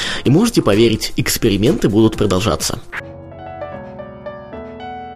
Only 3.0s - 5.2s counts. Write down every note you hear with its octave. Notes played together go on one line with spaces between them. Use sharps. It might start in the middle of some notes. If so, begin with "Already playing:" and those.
Already playing: F#1 E2 C#3 E3 C#5
E5
F#5
E5
D5
C#2 B2 F#3 C#5
D5
D5
E2 B2 A3 E5
F#5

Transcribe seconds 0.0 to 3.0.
И можете поверить, эксперименты будут продолжаться.